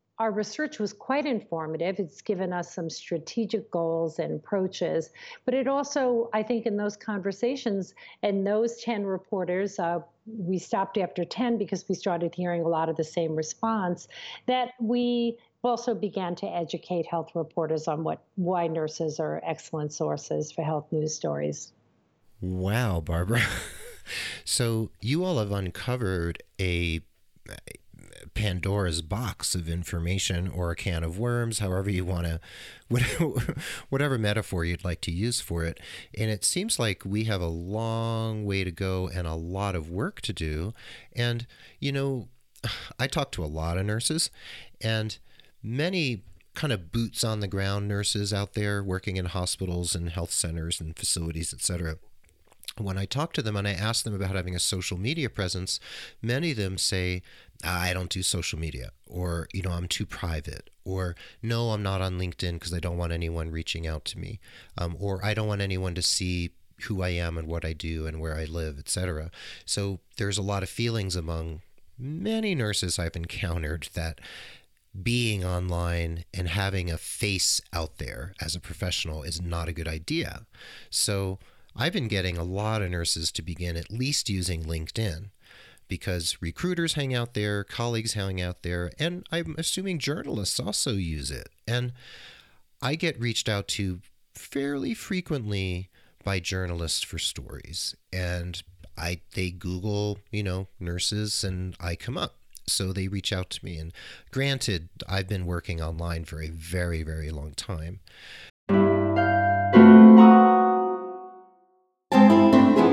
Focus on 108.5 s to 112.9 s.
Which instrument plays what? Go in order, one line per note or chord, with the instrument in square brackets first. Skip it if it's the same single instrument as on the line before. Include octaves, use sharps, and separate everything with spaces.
[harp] G2 E4
F5 G6
A3 C4 F4 F#4 B4
F#5 A#5 C#6 D#6 E6
[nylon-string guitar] G#3 C4 C5 F5 G5 A5
E4 A4 F5
A3 C4 D4 A4 E5
F3 B3 D4 E4 G#4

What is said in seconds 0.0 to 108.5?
our research was quite informative. It's given us some strategic goals and approaches, but it also, I think, in those conversations and those 10 reporters, uh, we stopped after 10 because we started hearing a lot of the same response, that we also began to educate health reporters on what why nurses are excellent sources for health news stories. Wow, Barbara. so you all have uncovered a Pandora's box of information or a can of worms, however you want to, whatever metaphor you'd like to use for it. And it seems like we have a long way to go and a lot of work to do. And, you know, I talk to a lot of nurses and many kind of boots on the ground nurses out there working in hospitals and health centers and facilities, et cetera when I talk to them and I ask them about having a social media presence, many of them say, I don't do social media, or, you know, I'm too private, or no, I'm not on LinkedIn because I don't want anyone reaching out to me, um, or I don't want anyone to see who I am and what I do and where I live, etc. So there's a lot of feelings among many nurses I've encountered that being online and having a face out there as a professional is not a good idea. So I've been getting a lot of nurses to begin at least using LinkedIn because recruiters hang out there, colleagues hang out there, and I'm assuming journalists also use it. And I get reached out to fairly frequently by journalists for stories. And I they Google, you know, nurses and I come up. So they reach out to me. And granted, I've been working online for a very, very long time.